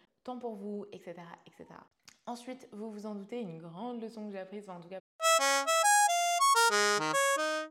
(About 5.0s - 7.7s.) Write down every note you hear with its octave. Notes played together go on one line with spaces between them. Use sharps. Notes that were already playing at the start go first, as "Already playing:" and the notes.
E5
C#4
E5
G#5
F5
C#6
A#4
G#3
D#3
C#5
D#4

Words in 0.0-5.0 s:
temps pour vous, etc. etc. Ensuite, vous vous en doutez, une grande leçon que j'ai apprise, enfin en tout cas